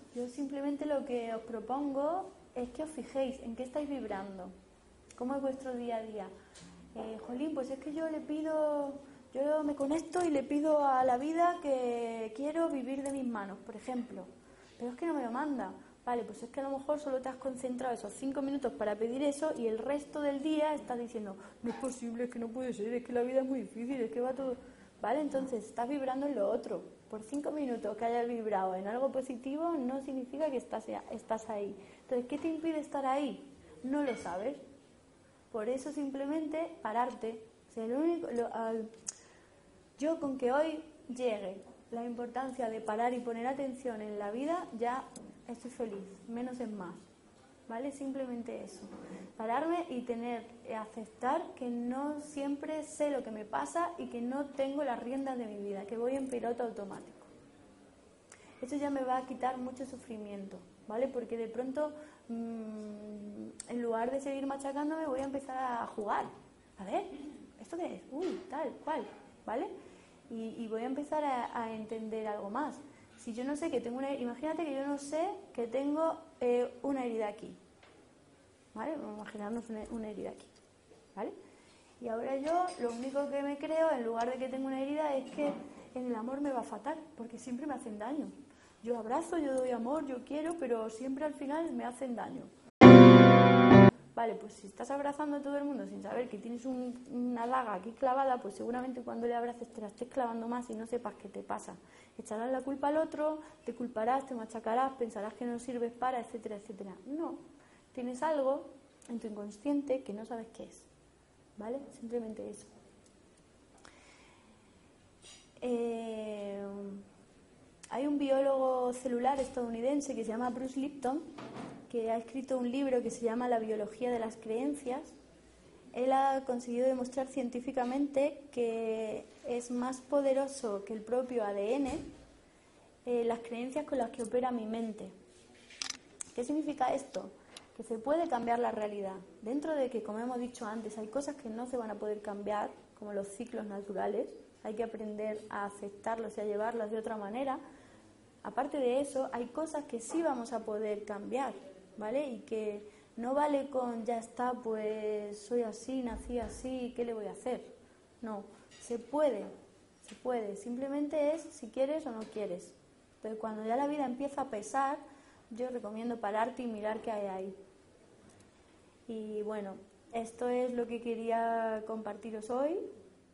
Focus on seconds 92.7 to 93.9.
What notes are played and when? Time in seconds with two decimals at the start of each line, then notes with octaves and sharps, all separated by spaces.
92.81 B2 G3 C4 F4 F5
93.71 B2 G3